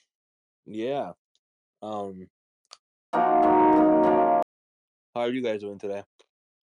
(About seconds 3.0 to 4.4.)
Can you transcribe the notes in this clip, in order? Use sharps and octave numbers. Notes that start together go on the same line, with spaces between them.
F3 A#3 D#4 F#4
G#2 D#3 F#3
F#2 D#3 A#3
C#3 F3 A#3